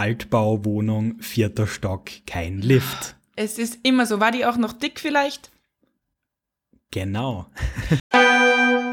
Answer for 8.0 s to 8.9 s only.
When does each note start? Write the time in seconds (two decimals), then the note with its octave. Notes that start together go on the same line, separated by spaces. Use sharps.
8.14 B3 G5